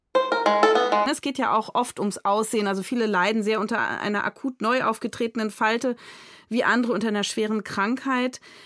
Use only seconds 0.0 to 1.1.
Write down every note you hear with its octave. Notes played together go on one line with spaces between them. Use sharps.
C5
A#4
G#3
A4
B3
G#3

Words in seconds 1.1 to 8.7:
Es geht ja auch oft ums Aussehen. Also viele leiden sehr unter einer akut neu aufgetretenen Falte, wie andere unter einer schweren Krankheit.